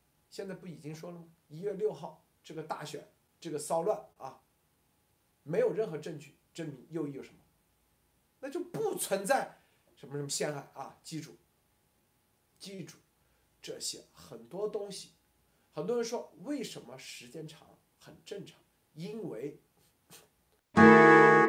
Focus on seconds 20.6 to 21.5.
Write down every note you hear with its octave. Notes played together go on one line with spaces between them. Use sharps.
D#3 A3 E4 F#4 G#4 A4